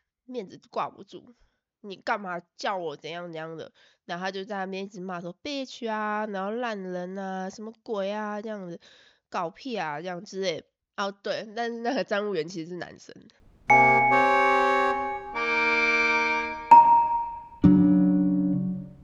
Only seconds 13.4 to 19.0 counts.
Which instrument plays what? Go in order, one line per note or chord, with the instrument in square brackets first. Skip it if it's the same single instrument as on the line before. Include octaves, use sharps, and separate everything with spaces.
[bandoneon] C3 A#3 [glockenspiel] G#5 C#7
[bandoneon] C4 G4 C#5
[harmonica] A#3 D#4 D6
[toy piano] A#5
[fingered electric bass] C#3 F#3 D4